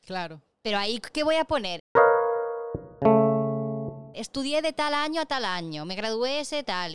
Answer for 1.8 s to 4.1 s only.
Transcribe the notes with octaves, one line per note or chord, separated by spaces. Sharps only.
A#4 B4 C#5 D#5 F5
C#3 A3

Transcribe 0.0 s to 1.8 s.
Claro. Pero ahí, ¿qué voy a poner?